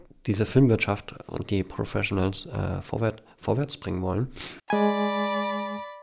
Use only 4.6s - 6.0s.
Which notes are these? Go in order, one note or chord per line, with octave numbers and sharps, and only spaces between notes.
G#3 D5 G#5 B5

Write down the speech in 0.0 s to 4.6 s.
diese Filmwirtschaft und die Professionals äh, vorwärts, vorwärts bringen wollen,